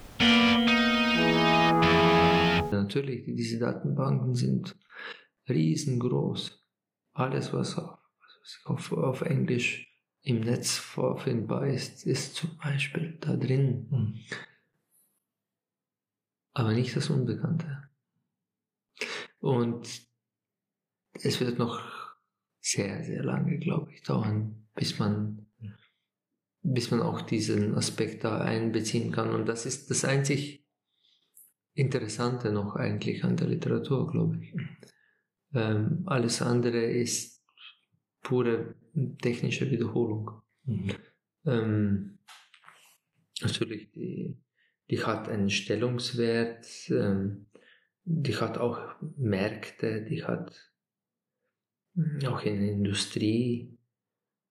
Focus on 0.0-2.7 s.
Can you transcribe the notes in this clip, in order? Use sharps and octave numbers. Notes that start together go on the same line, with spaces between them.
A#3 B3 B4 D5
D#4
E3 G#4
F2